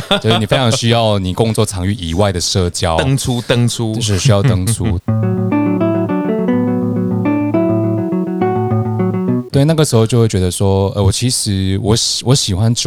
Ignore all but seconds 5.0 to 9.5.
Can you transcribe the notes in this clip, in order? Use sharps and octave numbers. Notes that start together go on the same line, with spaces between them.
A2
F#3
A2
A2 D4
F#3
A2 E4
F#3
F#3 D4
F#3 A3
F#3
A2 B3
F#3
A2
F#3
A2
A2 D4
A2
F#3 E4
A2
F#3
F#3
F#3
F#3
A2 F#4
A2
A2
A2
F#3
F#3
B2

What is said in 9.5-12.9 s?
对，那个时候就会觉得说，呃，我其实我喜我喜欢酒。